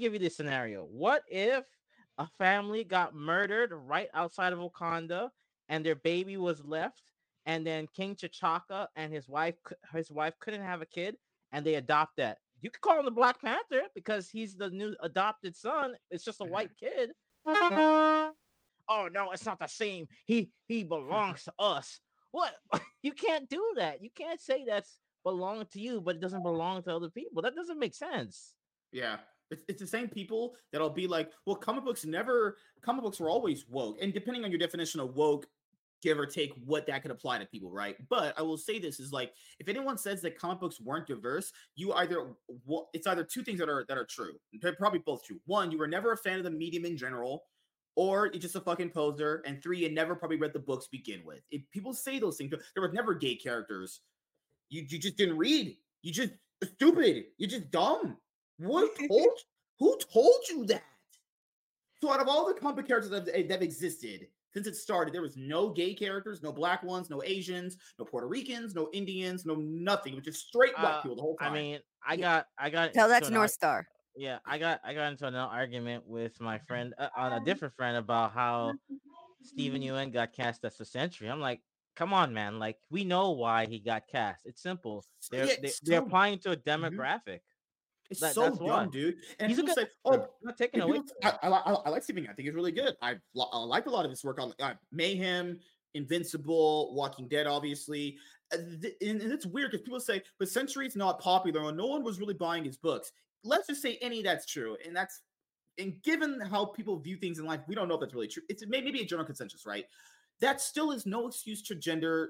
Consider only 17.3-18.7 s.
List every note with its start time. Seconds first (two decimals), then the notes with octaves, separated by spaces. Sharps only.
17.47 D#4
17.54 G#4
17.61 F4
17.69 G3
17.76 D#4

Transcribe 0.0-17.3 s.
give you this scenario. What if a family got murdered right outside of Wakanda and their baby was left and then King T'Chaka and his wife his wife couldn't have a kid and they adopt that. You could call him the Black Panther because he's the new adopted son. It's just a mm-hmm. white kid.